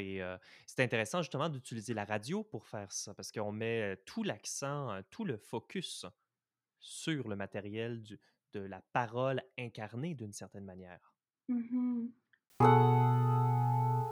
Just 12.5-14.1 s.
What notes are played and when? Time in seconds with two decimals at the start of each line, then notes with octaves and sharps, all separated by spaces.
12.60 B2 G#4 A4 F#5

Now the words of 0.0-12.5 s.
Et euh, c'est intéressant justement d'utiliser la radio pour faire ça, parce qu'on met tout l'accent, tout le focus sur le matériel du- de la parole incarnée d'une certaine manière. Mhm.